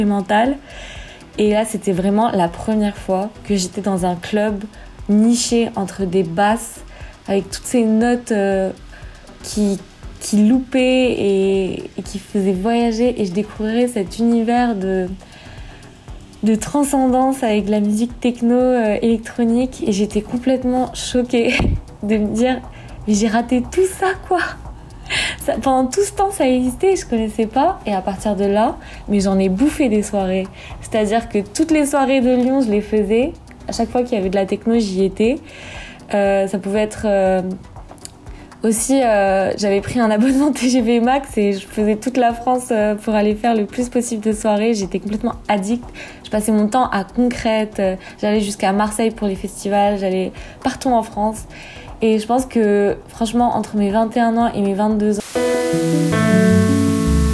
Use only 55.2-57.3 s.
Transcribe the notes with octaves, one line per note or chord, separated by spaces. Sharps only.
B3 E4
E4
E3
D4
A2 A3
F#3
G2
C#4
E3
C#2